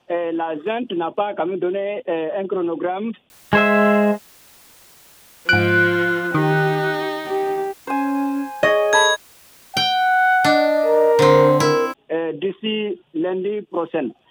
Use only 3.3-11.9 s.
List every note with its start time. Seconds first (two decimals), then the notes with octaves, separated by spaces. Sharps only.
3.53 G#3 C5 E5
5.49 G#2 F3 F4 F#6 D7
6.34 D#3 D#4 G4
7.27 G4
7.87 C#4 C5 G#5
8.63 G#4 C#5 D#5
8.93 A4 A5 B5 G#6
9.77 F#5 G5
10.44 D4 D#5
10.86 A#4
11.19 D3 C4 C5
11.60 E4 A#4